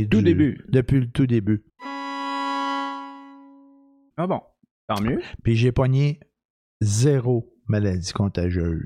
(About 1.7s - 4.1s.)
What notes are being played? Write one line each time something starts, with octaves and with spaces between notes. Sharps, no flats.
C#4 B5